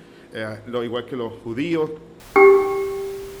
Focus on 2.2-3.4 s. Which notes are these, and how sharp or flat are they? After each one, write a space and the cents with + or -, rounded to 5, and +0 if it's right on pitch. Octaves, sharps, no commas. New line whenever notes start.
G4 +0 G5 +0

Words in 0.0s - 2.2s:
eh, lo igual que los judíos.